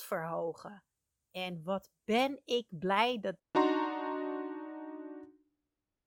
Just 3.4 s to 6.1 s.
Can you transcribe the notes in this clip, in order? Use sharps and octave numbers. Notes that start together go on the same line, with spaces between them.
D4 D#4 F#4 A#5 C6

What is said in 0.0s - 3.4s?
verhogen? En wat ben ik blij dat